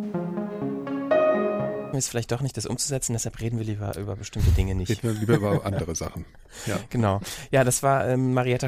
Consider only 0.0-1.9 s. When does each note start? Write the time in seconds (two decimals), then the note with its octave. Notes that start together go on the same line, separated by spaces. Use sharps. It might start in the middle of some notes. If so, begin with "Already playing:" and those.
Already playing: G#3
0.14 F3
0.37 G#3
0.61 C#3
0.87 C#4
1.11 F#4 D#5
1.34 G#3
1.60 C#3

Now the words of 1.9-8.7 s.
wir es vielleicht doch nicht, das umzusetzen. Deshalb reden wir lieber über bestimmte Dinge nicht. Reden wir lieber über andere Sachen. Ja. Genau. Ja, das war ähm, Marietta